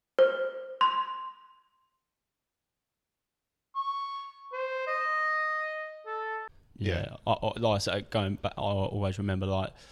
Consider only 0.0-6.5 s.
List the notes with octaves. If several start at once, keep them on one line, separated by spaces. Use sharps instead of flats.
C5
C6
C#6
C5
D#5
A4